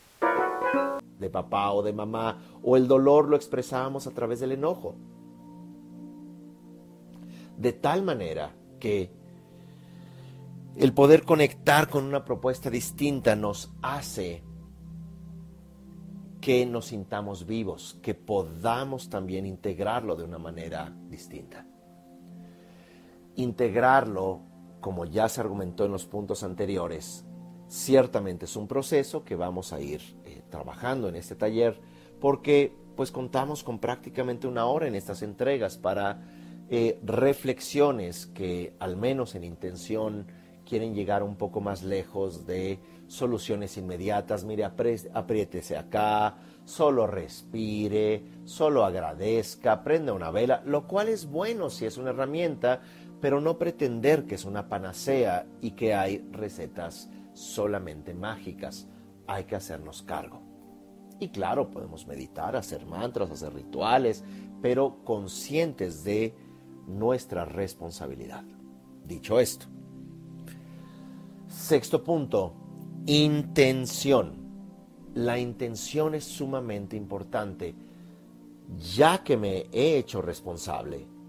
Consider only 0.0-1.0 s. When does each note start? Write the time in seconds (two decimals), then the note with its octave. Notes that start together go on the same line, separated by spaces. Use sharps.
0.22 E4 F4 A#4 B4 C#5 D5
0.35 F#4 A4 B4
0.61 B4 C5 G#5
0.74 C#4 E6